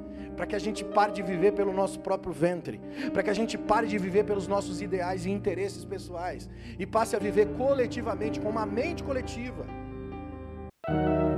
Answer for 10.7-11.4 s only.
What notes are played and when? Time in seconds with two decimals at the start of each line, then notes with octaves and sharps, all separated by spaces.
10.84 E5
10.87 D#2 D#3 F#3 F#5
11.07 E5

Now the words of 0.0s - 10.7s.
Para que a gente pare de viver pelo nosso próprio ventre, para que a gente pare de viver pelos nossos ideais e interesses pessoais e passe a viver coletivamente, com uma mente coletiva.